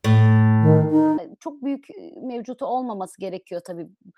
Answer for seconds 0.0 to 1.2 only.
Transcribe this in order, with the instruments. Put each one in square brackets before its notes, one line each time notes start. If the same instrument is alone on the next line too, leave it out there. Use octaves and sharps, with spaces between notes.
[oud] A2
[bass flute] D#3
D#4